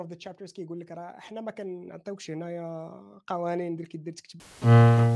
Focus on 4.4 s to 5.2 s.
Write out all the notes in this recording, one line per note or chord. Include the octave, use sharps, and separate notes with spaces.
A#2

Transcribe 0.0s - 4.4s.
of the chapters كيقول لك راه إحنا ما كنعطيوكش هنايا قوانين ديال كي دير تكتب